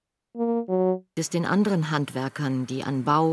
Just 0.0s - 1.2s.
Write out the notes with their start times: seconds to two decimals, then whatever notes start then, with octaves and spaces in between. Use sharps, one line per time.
0.36 A#3
0.69 F#3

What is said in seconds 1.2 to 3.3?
es den anderen Handwerkern, die an Bau